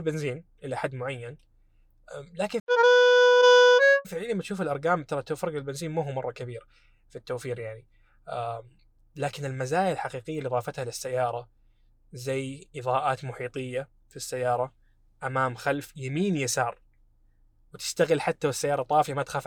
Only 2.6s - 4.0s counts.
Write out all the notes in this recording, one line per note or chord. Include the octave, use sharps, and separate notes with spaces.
B4
A#4
B4
B4
C#5